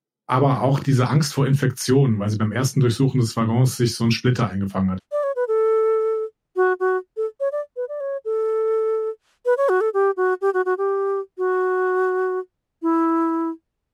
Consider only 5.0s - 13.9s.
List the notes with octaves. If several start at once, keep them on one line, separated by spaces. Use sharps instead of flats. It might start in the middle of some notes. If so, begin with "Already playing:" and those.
D5
C#5
B4
A4
F#4
F#4
A4
C#5
D5
B4
D5
C#5
A4
B4
C#5
F#4
A4
G4
F#4
G4
F#4
F#4
G4
F#4
E4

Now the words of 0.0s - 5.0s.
aber auch diese Angst vor Infektionen, weil sie beim ersten Durchsuchen des Waggons sich so ein Splitter eingefangen hat.